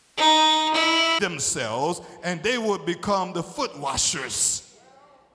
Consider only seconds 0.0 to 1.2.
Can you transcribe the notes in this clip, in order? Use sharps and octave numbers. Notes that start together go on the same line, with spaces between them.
D#4
E4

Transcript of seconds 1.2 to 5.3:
themselves and they would become the foot washers